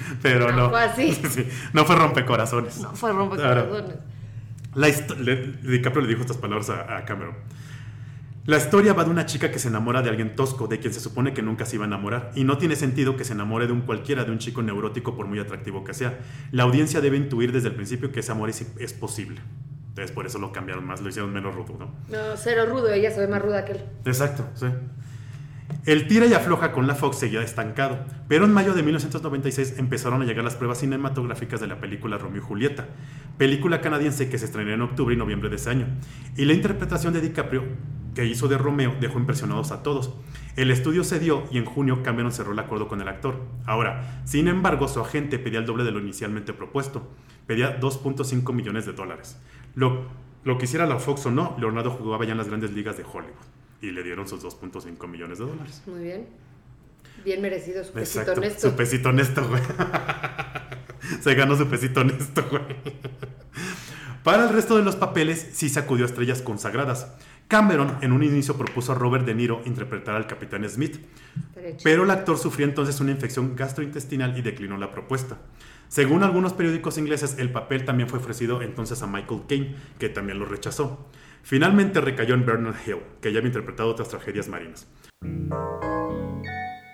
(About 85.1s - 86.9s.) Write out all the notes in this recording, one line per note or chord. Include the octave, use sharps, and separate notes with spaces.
F2 A#2 D3 E3
G#4 A#4 C5 D5 E5
A#1 D#4 B4 C#5 G#5 C6
F#2 C#3 A3
F#5 A6 A#6 C#7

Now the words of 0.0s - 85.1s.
Pero no. No fue así. Sí, no fue rompecorazones. No fue Ahora, rompecorazones. La histo- le- DiCaprio le dijo estas palabras a, a Cameron. La historia va de una chica que se enamora de alguien tosco, de quien se supone que nunca se iba a enamorar, y no tiene sentido que se enamore de un cualquiera, de un chico neurótico, por muy atractivo que sea. La audiencia debe intuir desde el principio que ese amor es, es posible. Entonces por eso lo cambiaron más, lo hicieron menos rudo, ¿no? No, cero rudo, ella se ve más ruda que él. Exacto, sí. El tira y afloja con la Fox seguía estancado, pero en mayo de 1996 empezaron a llegar las pruebas cinematográficas de la película Romeo y Julieta, película canadiense que se estrenó en octubre y noviembre de ese año. Y la interpretación de DiCaprio que hizo de Romeo dejó impresionados a todos. El estudio cedió y en junio Cameron cerró el acuerdo con el actor. Ahora, sin embargo, su agente pedía el doble de lo inicialmente propuesto. Pedía 2.5 millones de dólares. Lo, lo que hiciera la Fox o no, Leonardo jugaba ya en las grandes ligas de Hollywood. Y le dieron sus 2.5 millones de dólares. Muy bien. Bien merecido su pesito Exacto. honesto. Su pesito honesto, güey. Se ganó su pesito honesto, güey. Para el resto de los papeles, sí sacudió estrellas consagradas. Cameron en un inicio propuso a Robert De Niro interpretar al Capitán Smith, pero el actor sufrió entonces una infección gastrointestinal y declinó la propuesta. Según algunos periódicos ingleses, el papel también fue ofrecido entonces a Michael Caine, que también lo rechazó. Finalmente recayó en Bernard Hill, que ya había interpretado otras tragedias marinas.